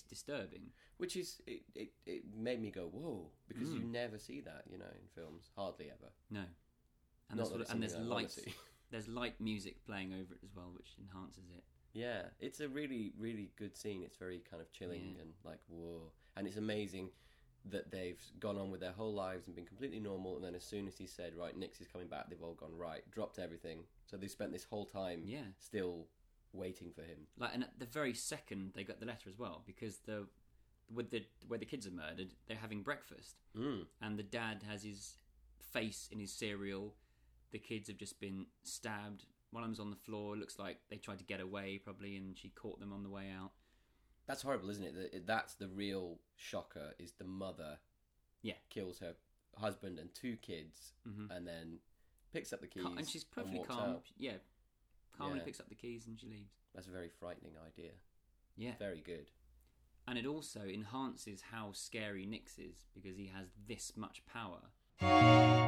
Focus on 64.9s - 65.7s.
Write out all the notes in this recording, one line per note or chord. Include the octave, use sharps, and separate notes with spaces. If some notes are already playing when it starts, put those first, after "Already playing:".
F#2 D#4 F#4 C#5 F5
A#2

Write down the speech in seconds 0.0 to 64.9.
disturbing. which is it, it. It made me go whoa because Mm. you never see that, you know, in films, hardly ever. No, and Not there's, and there's. There's light music playing over it as well, which enhances it. Yeah, it's a really, really good scene. It's very kind of chilling Yeah. and like whoa, and it's amazing that they've gone on with their whole lives and been completely normal. And then as soon as he said, "Right, Nix is coming back," they've all gone right, dropped everything. So they spent this whole time, Yeah. still waiting for him. Like, and at the very second they got the letter as well, because the with the where the kids are murdered, they're having breakfast, Mm. and the dad has his face in his cereal. The kids have just been stabbed. One of them's on the floor. It looks like they tried to get away, probably, and she caught them on the way out. That's horrible, isn't it? That- That's the real shocker. Is the mother Yeah, kills her husband and two kids, mm-hmm. and then picks up the keys and she's perfectly walks calm. out. Yeah, calmly Yeah. picks up the keys and she leaves. That's a very frightening idea. Yeah, Very good. and it also enhances how scary Nix is because he has this much power